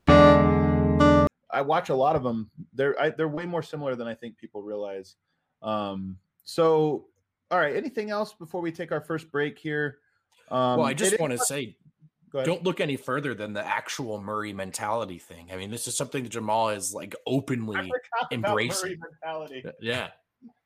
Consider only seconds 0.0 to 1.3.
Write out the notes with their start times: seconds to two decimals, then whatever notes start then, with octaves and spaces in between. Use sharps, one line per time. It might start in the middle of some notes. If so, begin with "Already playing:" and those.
0.08 E2 D3 G#3 D4
1.00 D4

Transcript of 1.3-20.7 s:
I watch a lot of them. They're I, they're way more similar than I think people realize. Um, so, all right. Anything else before we take our first break here? Um, well, I just want to say, don't look any further than the actual Murray mentality thing. I mean, this is something that Jamal is like openly embracing. mentality. Yeah,